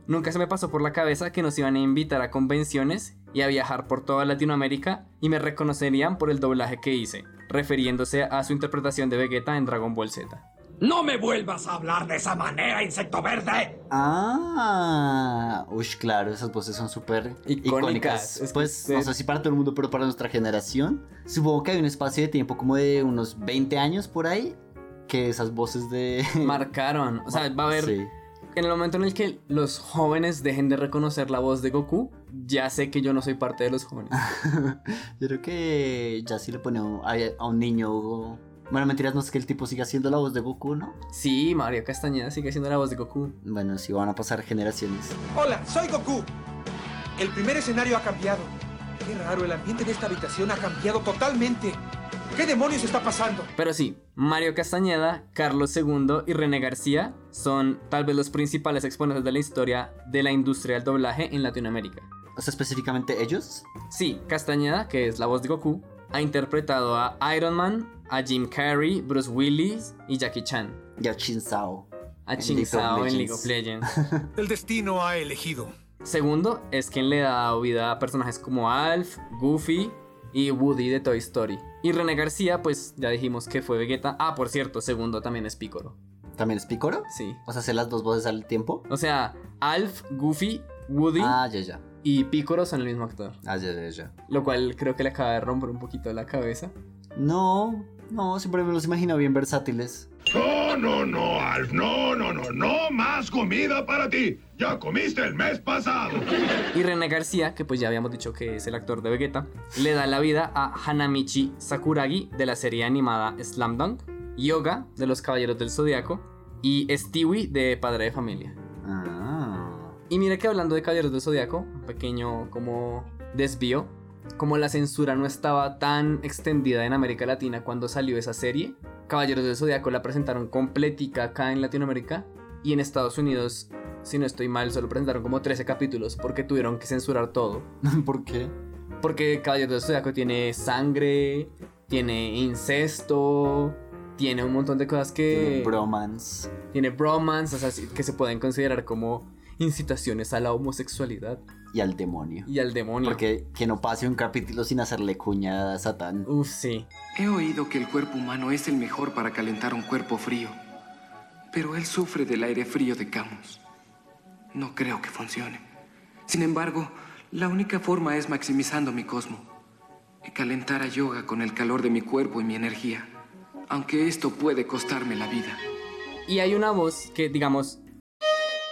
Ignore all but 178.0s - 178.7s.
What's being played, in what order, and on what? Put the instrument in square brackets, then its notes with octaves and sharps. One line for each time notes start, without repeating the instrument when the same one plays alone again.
[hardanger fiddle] D#5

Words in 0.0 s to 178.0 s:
Nunca se me pasó por la cabeza que nos iban a invitar a convenciones y a viajar por toda Latinoamérica y me reconocerían por el doblaje que hice, refiriéndose a su interpretación de Vegeta en Dragon Ball Z. ¡No me vuelvas a hablar de esa manera, insecto verde! Ah, uy, claro, esas voces son súper Icónicas. icónicas. Es pues no sé si para todo el mundo, pero para nuestra generación, supongo que hay un espacio de tiempo como de unos 20 años por ahí que esas voces de marcaron. O sea, va a haber. Sí. En el momento en el que los jóvenes dejen de reconocer la voz de Goku, ya sé que yo no soy parte de los jóvenes. Yo creo que ya si le pone a, a un niño. Bueno, mentiras, no es que el tipo siga siendo la voz de Goku, ¿no? Sí, Mario Castañeda sigue siendo la voz de Goku. Bueno, sí van a pasar generaciones. Hola, soy Goku. El primer escenario ha cambiado. Qué raro, el ambiente de esta habitación ha cambiado totalmente. ¿Qué demonios está pasando? Pero sí, Mario Castañeda, Carlos II y René García son tal vez los principales exponentes de la historia de la industria del doblaje en Latinoamérica. O sea, específicamente ellos. Sí, Castañeda, que es la voz de Goku, ha interpretado a Iron Man, a Jim Carrey, Bruce Willis y Jackie Chan. Y a Chin Sao. A En Chin Sao en League of Legends. El destino ha elegido. Segundo, es quien le da vida a personajes como Alf, Goofy y Woody de Toy Story. Y René García, pues ya dijimos que fue Vegeta. Ah, por cierto, segundo también es Piccolo. ¿También es Picoro? Sí. O sea, hacer las dos voces al tiempo. O sea, Alf, Goofy, Woody Ah, ya, ya. y Piccolo son el mismo actor. Ah, ya, ya, ya. Lo cual creo que le acaba de romper un poquito la cabeza. No, no, siempre me los imagino bien versátiles. No, no, no, Alf, no, no, no, no más comida para ti. Ya comiste el mes pasado. Y René García, que pues ya habíamos dicho que es el actor de Vegeta, le da la vida a Hanamichi Sakuragi de la serie animada Slam Dunk, Yoga de los Caballeros del Zodiaco y Stewie de Padre de Familia. Ah. Y mira que hablando de Caballeros del Zodiaco, un pequeño como desvío, como la censura no estaba tan extendida en América Latina cuando salió esa serie, Caballeros del Zodiaco la presentaron completica acá en Latinoamérica y en Estados Unidos, si no estoy mal, solo presentaron como 13 capítulos porque tuvieron que censurar todo. ¿Por qué? Porque Caballeros del Zodiaco tiene sangre, tiene incesto, tiene un montón de cosas que... Bromance. Tiene bromance, o sea, que se pueden considerar como incitaciones a la homosexualidad Y al demonio. y al demonio. Porque que no pase un capítulo sin hacerle cuña a Satán. Uf, sí. He oído que el cuerpo humano es el mejor para calentar un cuerpo frío, pero él sufre del aire frío de Camus. No creo que funcione. Sin embargo, la única forma es maximizando mi cosmo y calentar a yoga con el calor de mi cuerpo y mi energía, aunque esto puede costarme la vida. Y hay una voz que, digamos,